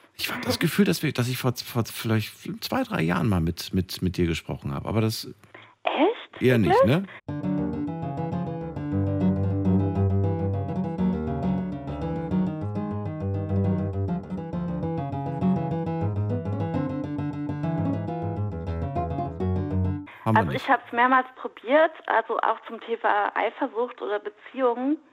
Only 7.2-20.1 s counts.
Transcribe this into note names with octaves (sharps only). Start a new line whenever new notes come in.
D3
D3 F#3
D#2
D3
E3
C#3
E3
C#3 F3
E3
D2
D3
G2
D3
G2 F#3
G2
F3
D3
G2 F#3
E3
G2
G2
E3
G2
C#3
E3
F#3
E3
D#2 F#3
D#2
C#3
D2 F#3
D2
C#3
D2
E3
D2
D#3 F#3
D#3
G#2
D#3 G#3
G#2
D#3
G2
D#3
G2
G3
D#3 F#3
G2
G2
D2 F3
D2
F#3
E3
D2 F3
D2
E3
C#3
C#3
E3
C#3 F#3
E3
E3
E3
G#2
G#2
E3 B3
G#2
C#4
E3
D3 C4
D3
D3
D3
D3
D3
E3
G#2
C#4
E3
E3 F4
G#2
G#2
E2
E2
C#3
E2 F4
C#3
F4
E2
F#2 F#4
D3
F#2
D3